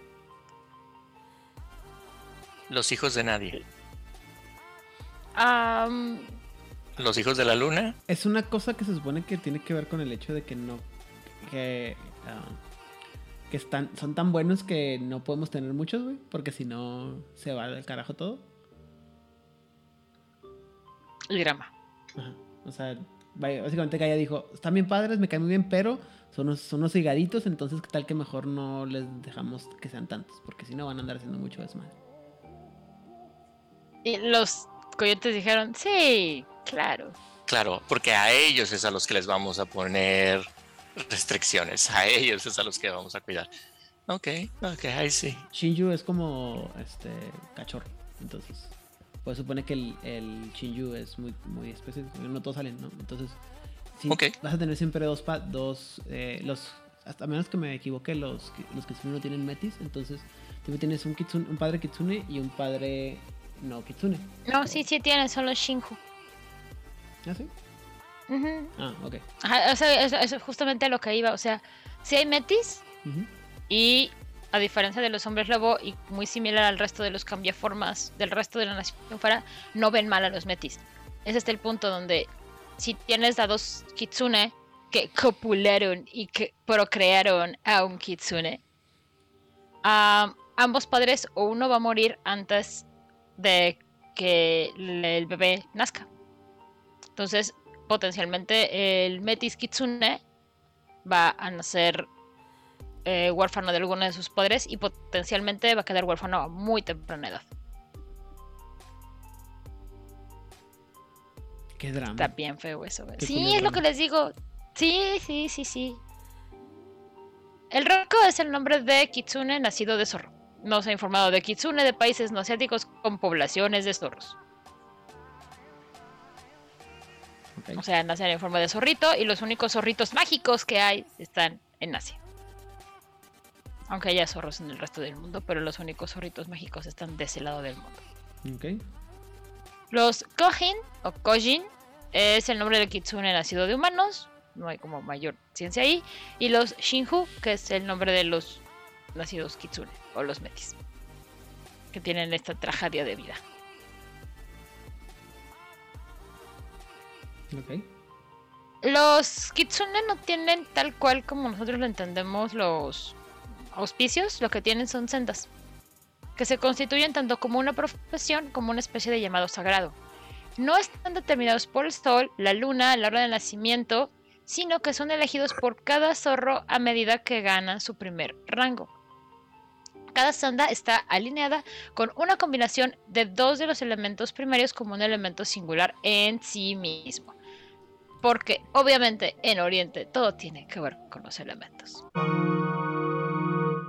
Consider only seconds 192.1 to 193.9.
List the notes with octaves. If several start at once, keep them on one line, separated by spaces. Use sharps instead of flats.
D#3 F3 A#4 C#6 D#6 F#6